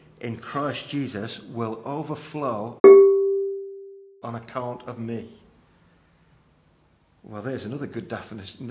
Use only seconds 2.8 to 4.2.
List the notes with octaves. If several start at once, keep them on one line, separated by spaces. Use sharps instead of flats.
G4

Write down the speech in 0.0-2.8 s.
in Christ Jesus will overflow